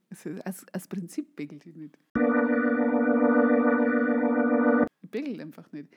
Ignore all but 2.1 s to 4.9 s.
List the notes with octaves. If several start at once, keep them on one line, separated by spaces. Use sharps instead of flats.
A#3 B3 D4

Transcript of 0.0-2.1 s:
Also als, als Prinzip begelt ich nicht.